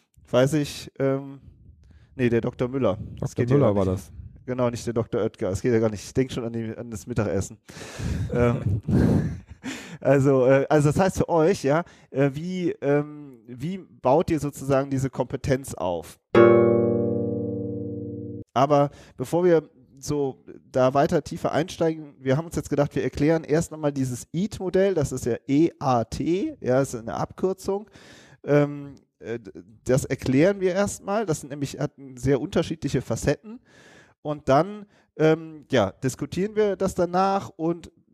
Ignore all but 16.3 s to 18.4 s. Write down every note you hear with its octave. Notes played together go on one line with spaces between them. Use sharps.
G2 A#2 C#5